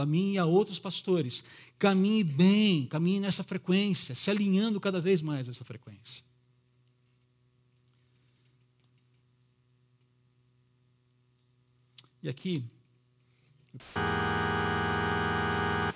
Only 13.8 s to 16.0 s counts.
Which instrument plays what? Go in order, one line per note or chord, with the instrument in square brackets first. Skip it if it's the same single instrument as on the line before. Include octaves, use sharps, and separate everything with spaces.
[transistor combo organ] E2 G#2 A#3 G4 G#4 F#5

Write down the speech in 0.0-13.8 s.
a mim e a outros pastores caminhe bem, caminhe nessa frequência, se alinhando cada vez mais essa frequência. E aqui eu